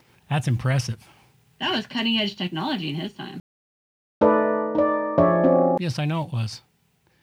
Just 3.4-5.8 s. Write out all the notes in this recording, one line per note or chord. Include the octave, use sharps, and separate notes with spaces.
A3 D#4 A4 B4 D5 D#5
D#4 D5
F3 D4 G#4 C#5 D5 E5
C4 C#4 F#4